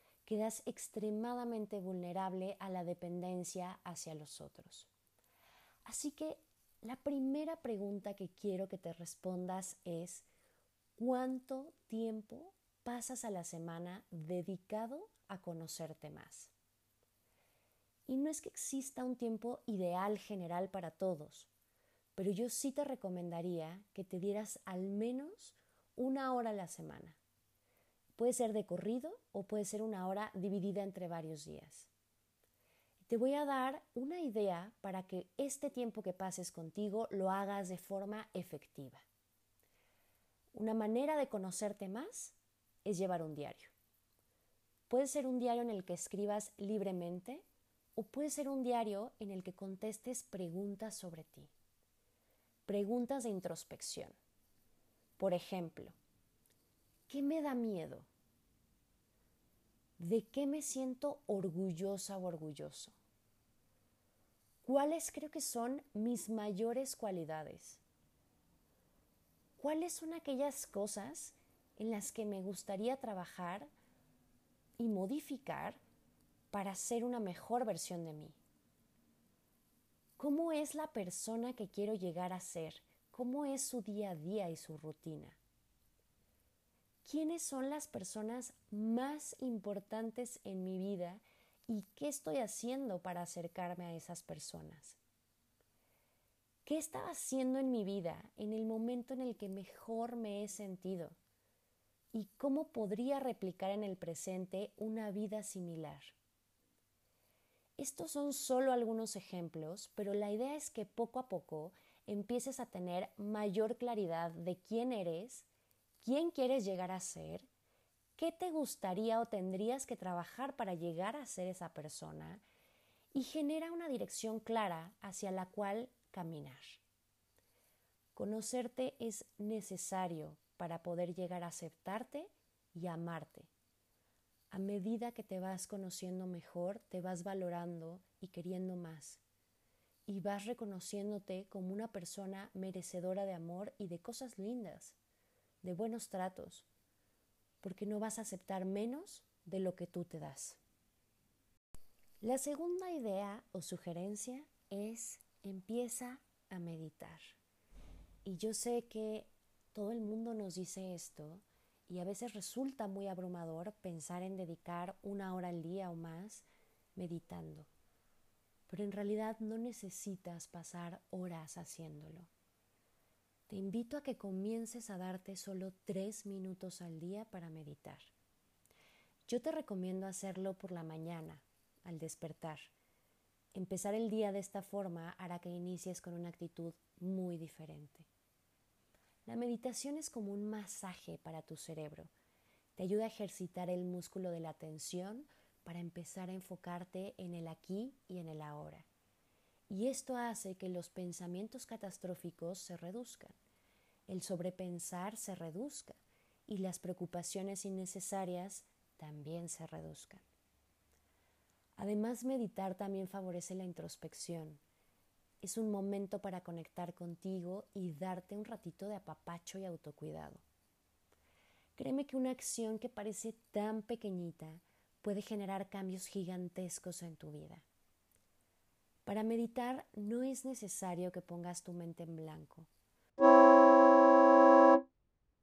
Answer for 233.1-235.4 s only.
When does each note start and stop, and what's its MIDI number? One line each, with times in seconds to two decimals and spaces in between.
233.20 234.74 60
233.20 234.74 64
233.20 234.74 73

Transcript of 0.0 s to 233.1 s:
quedas extremadamente vulnerable a la dependencia hacia los otros. Así que la primera pregunta que quiero que te respondas es ¿cuánto tiempo pasas a la semana dedicado a conocerte más? Y no es que exista un tiempo ideal general para todos, pero yo sí te recomendaría que te dieras al menos una hora a la semana. Puede ser de corrido o puede ser una hora dividida entre varios días. Te voy a dar una idea para que este tiempo que pases contigo lo hagas de forma efectiva. Una manera de conocerte más es llevar un diario. Puede ser un diario en el que escribas libremente o puede ser un diario en el que contestes preguntas sobre ti. Preguntas de introspección. Por ejemplo, ¿Qué me da miedo? ¿De qué me siento orgullosa o orgulloso? ¿Cuáles creo que son mis mayores cualidades? ¿Cuáles son aquellas cosas en las que me gustaría trabajar y modificar para ser una mejor versión de mí? ¿Cómo es la persona que quiero llegar a ser? ¿Cómo es su día a día y su rutina? Quiénes son las personas más importantes en mi vida y qué estoy haciendo para acercarme a esas personas. ¿Qué estaba haciendo en mi vida en el momento en el que mejor me he sentido? ¿Y cómo podría replicar en el presente una vida similar? Estos son solo algunos ejemplos, pero la idea es que poco a poco empieces a tener mayor claridad de quién eres, quién quieres llegar a ser, qué te gustaría o tendrías que trabajar para llegar a ser esa persona y genera una dirección clara hacia la cual caminar. Conocerte es necesario para poder llegar a aceptarte y amarte. A medida que te vas conociendo mejor, te vas valorando y queriendo más. Y vas reconociéndote como una persona merecedora de amor y de cosas lindas de buenos tratos, porque no vas a aceptar menos de lo que tú te das. La segunda idea o sugerencia es empieza a meditar. Y yo sé que todo el mundo nos dice esto y a veces resulta muy abrumador pensar en dedicar una hora al día o más meditando. Pero en realidad no necesitas pasar horas haciéndolo te invito a que comiences a darte solo tres minutos al día para meditar. Yo te recomiendo hacerlo por la mañana, al despertar. Empezar el día de esta forma hará que inicies con una actitud muy diferente. La meditación es como un masaje para tu cerebro. Te ayuda a ejercitar el músculo de la atención para empezar a enfocarte en el aquí y en el ahora y esto hace que los pensamientos catastróficos se reduzcan, el sobrepensar se reduzca y las preocupaciones innecesarias también se reduzcan. Además, meditar también favorece la introspección. es un momento para conectar contigo y darte un ratito de apapacho y autocuidado. Créeme que una acción que parece tan pequeñita puede generar cambios gigantescos en tu vida. Para meditar no es necesario que pongas tu mente en blanco.